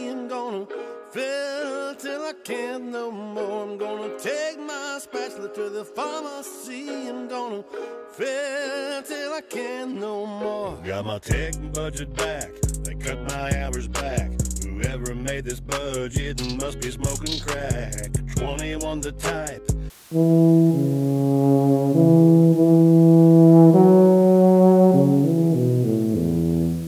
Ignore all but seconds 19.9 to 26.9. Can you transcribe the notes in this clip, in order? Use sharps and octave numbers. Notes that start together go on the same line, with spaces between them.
E3
C#3
E3
E3
F#3
C#3
E3
B2
A2
E2